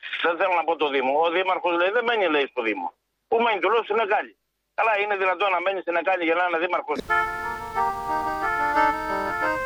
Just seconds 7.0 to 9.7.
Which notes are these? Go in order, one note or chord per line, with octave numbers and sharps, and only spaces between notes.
F4 A4
F4
A#3
A#3
A#3 G4
A#3
D#4
D#4
F4 A4
D4
D#4 A4
D#4
G3
F4
D#4 C5